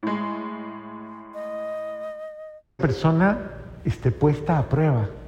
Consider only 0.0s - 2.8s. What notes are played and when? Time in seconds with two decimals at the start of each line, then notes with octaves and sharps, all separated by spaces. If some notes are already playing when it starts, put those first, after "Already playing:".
0.03 A2 G#3
1.34 D#5